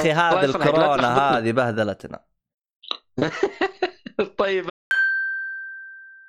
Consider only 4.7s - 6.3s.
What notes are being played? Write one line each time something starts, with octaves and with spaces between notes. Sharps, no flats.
G6